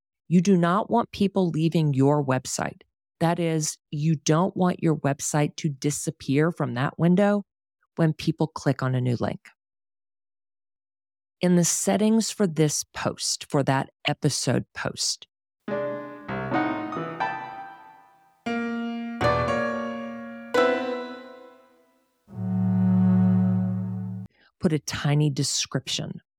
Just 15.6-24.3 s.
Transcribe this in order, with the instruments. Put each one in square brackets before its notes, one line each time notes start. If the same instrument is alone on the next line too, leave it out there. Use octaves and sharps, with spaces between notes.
[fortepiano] G#3 D4
C2
A2 C4 D#4 F#5
E3 D#6
G5 A5 B5
[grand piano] A#3
[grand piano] E2 B2 [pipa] F#4 D5
[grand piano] A#3 C#5
[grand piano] B3 C4 [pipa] E4 B4
[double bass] A2 F#3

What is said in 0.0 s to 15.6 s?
You do not want people leaving your website. That is, you don't want your website to disappear from that window when people click on a new link. In the settings for this post, for that episode post,